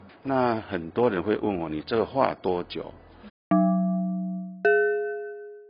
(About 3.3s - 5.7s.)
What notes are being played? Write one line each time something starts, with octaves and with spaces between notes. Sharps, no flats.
F#3
G#4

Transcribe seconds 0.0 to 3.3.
那很多人会问我，你这个画多久？